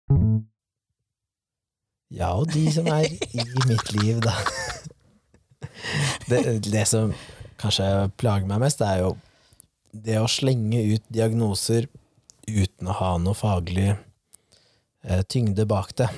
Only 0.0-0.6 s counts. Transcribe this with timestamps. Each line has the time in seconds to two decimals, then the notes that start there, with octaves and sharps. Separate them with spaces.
0.10 C#3
0.16 F2
0.21 A2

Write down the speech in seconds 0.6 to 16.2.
Ja, og de som er i mitt liv, da. Det, det som kanskje plager meg mest, er jo det å slenge ut diagnoser uten å ha noe faglig eh, tyngde bak det.